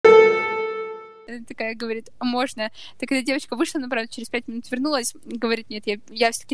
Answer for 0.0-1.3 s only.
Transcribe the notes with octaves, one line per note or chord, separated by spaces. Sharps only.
A4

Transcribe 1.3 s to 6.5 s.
Она такая говорит, а можно. Так когда девочка вышла, ну, правда, через 5 минут вернулась, говорит, нет, я, я все-таки